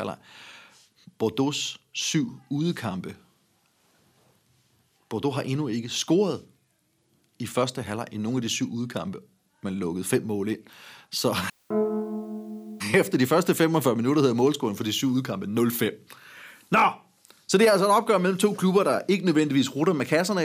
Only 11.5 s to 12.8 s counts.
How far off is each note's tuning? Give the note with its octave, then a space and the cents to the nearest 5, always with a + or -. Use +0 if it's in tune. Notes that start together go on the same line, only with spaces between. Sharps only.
A3 -45 F4 -45 F5 +0